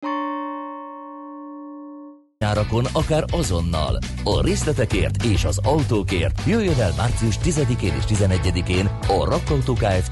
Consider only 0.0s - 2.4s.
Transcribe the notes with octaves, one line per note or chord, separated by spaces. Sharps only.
D4 C#5 A#5 C6 C#6 A6